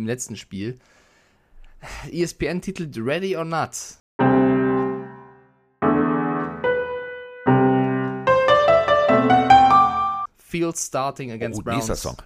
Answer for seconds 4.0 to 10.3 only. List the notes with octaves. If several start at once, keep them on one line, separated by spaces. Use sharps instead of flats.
D2 C3 G3 C4
E2 D3 A3
B4
C3 G3 C4
C5
D5
E5
D5
B2 A3 C4 E5
F#5
G5
D6